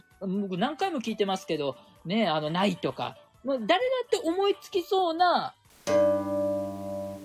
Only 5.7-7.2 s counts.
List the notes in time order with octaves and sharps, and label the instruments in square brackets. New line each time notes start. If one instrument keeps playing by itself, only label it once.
[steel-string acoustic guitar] G2 [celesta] D#4 A4 D5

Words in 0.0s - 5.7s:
僕何回も聞いてますけど、ね、あの、ないとか、もう誰だって思いつきそうな